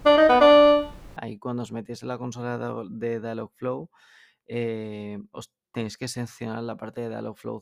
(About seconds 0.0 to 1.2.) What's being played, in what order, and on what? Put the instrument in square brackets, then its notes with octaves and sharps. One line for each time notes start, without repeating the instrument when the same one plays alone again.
[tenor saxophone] D4
D#4
B3
D4